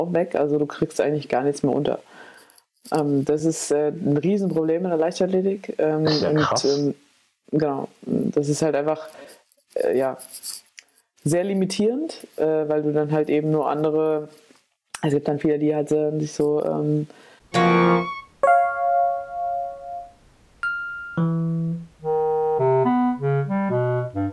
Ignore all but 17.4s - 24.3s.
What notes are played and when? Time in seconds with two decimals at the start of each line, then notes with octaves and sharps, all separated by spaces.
17.54 F#1 F2 E3 F3 A#3 F#4 C#6
18.43 C#5 F5
20.63 F6
21.18 E3
22.02 D#3
22.59 C3
22.85 B3
23.18 C#3
23.47 G3
23.70 B2
24.14 G2